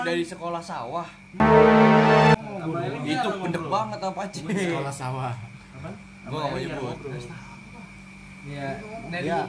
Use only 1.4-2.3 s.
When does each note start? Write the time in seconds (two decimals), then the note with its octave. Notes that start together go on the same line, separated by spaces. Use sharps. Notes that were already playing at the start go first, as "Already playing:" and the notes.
Already playing: D#2 D#3 A3
1.94 A5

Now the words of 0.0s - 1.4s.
dari sekolah sawah